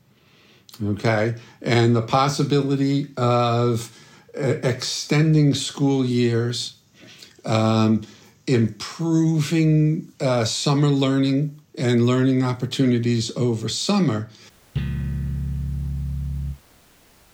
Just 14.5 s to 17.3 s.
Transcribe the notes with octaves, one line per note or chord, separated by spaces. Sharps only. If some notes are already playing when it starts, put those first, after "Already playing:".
C#2 A#2 F3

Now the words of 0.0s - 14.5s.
Okay, and the possibility of uh, extending school years. Um, improving uh, summer learning and learning opportunities over summer